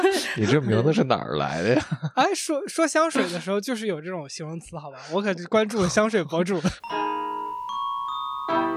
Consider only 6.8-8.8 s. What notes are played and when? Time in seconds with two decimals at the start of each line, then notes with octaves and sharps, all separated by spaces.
6.84 A#5
6.90 F3 A#3 D#4 G#4 B5
7.69 C#6
8.08 D#6
8.48 B2 G3 B3 E4 G4